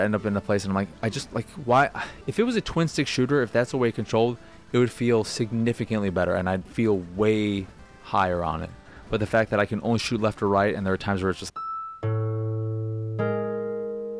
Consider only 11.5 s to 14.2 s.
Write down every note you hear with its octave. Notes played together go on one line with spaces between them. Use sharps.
E6
A2
G#3 A#4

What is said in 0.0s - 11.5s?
I end up in a place and I'm like, I just like why? If it was a twin stick shooter, if that's the way controlled, it would feel significantly better, and I'd feel way higher on it. But the fact that I can only shoot left or right, and there are times where it's just